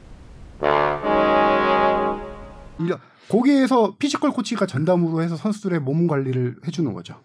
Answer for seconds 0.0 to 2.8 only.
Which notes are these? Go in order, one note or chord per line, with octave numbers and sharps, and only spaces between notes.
D2
D#3 F#3 G#3 C#4 D#4